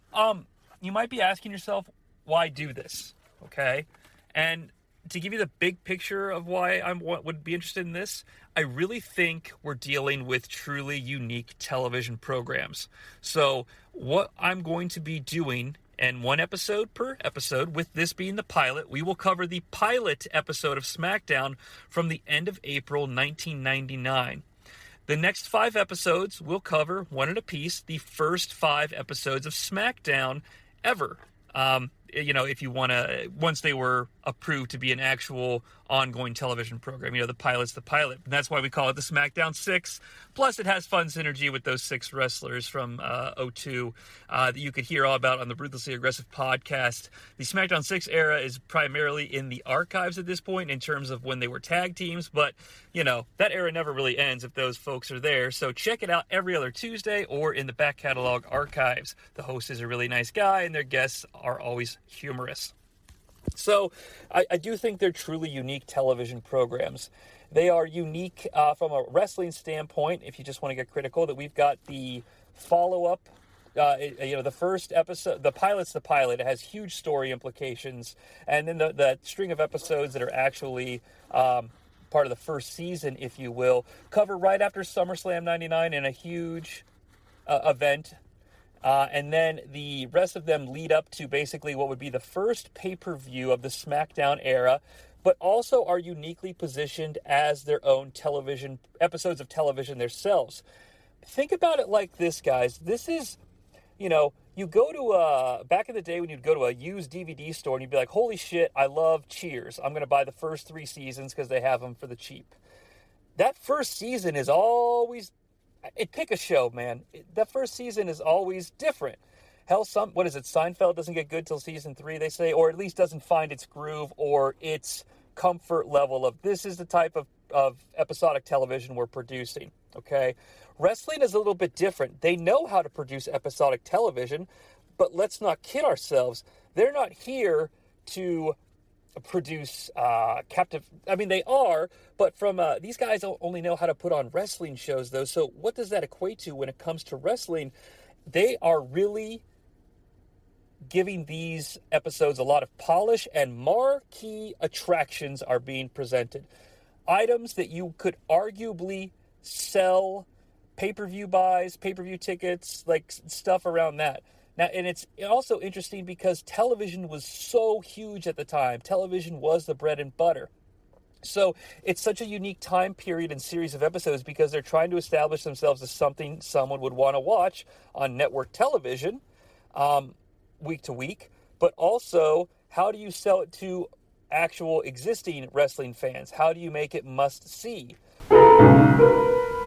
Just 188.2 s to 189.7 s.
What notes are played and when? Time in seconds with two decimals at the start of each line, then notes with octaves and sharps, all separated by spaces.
188.30 G#4 A4 B4 A#5
188.59 B1 G#2 C#3
188.99 A#4 B4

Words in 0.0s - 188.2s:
um, you might be asking yourself, why do this? Okay, and to give you the big picture of why I would be interested in this, I really think we're dealing with truly unique television programs. So, what I'm going to be doing, and one episode per episode, with this being the pilot, we will cover the pilot episode of SmackDown from the end of April 1999. The next five episodes will cover one at a piece the first five episodes of SmackDown ever. Um, you know, if you want to, once they were approved to be an actual ongoing television program, you know, the pilot's the pilot. And that's why we call it the SmackDown 6. Plus, it has fun synergy with those six wrestlers from uh, 02 uh, that you could hear all about on the Ruthlessly Aggressive podcast. The SmackDown 6 era is primarily in the archives at this point in terms of when they were tag teams, but, you know, that era never really ends if those folks are there. So check it out every other Tuesday or in the back catalog archives. The host is a really nice guy, and their guests are always humorous. So I, I, do think they're truly unique television programs. They are unique uh, from a wrestling standpoint. If you just want to get critical, that we've got the follow up. Uh, you know, the first episode, the pilot's the pilot. It has huge story implications, and then the, the string of episodes that are actually um, part of the first season, if you will, cover right after SummerSlam '99 in a huge uh, event uh, and then the rest of them lead up to basically what would be the first pay per view of the SmackDown era, but also are uniquely positioned as their own television episodes of television themselves. Think about it like this, guys. This is, you know, you go to a back in the day when you'd go to a used DVD store and you'd be like, "Holy shit, I love Cheers! I'm going to buy the first three seasons because they have them for the cheap." That first season is always it pick a show, man. That first season is always different. Hell, some what is it? Seinfeld doesn't get good till season three, they say, or at least doesn't find its groove or its comfort level of this is the type of, of episodic television we're producing. Okay, wrestling is a little bit different. They know how to produce episodic television, but let's not kid ourselves. They're not here to produce uh, captive. I mean, they are, but from uh, these guys only know how to put on wrestling shows, though. So, what does that equate to when it comes to wrestling? They are really giving these episodes a lot of polish, and marquee attractions are being presented. Items that you could arguably sell pay per view buys, pay per view tickets, like stuff around that. Now, and it's also interesting because television was so huge at the time. Television was the bread and butter. So it's such a unique time period and series of episodes because they're trying to establish themselves as something someone would want to watch on network television um, week to week. But also, how do you sell it to actual existing wrestling fans? How do you make it must see?